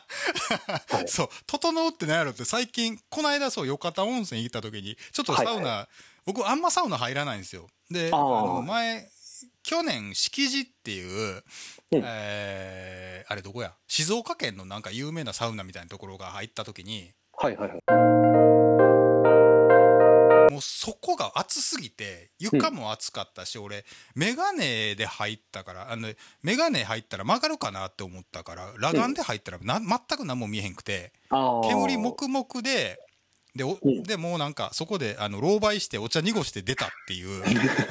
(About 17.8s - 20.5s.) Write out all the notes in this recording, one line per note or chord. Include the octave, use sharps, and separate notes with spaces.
A#2 A#3 D#4 C5 F5
F5
A#4 D#5
G4 C5
A#4 D#5
C5 F5
A#4 D#5
A#4 D#5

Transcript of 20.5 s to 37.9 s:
もうそこが暑すぎて、床も暑かったし、俺、メガネで入ったから、あの、メガネ入ったら曲がるかなって思ったから、裸眼で入ったらな、全く何も見えへんくて、あー煙黙々で、で、おうんで、もうなんか、そこで、あの、狼狽してお茶濁して出たっていう、